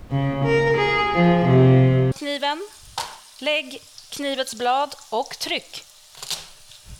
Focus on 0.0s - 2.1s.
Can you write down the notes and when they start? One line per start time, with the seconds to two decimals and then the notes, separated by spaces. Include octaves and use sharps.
0.11 C#3
0.45 A#4
0.77 G#4
1.14 F3
1.46 C3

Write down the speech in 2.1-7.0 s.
kniven. Lägg knivets blad och tryck.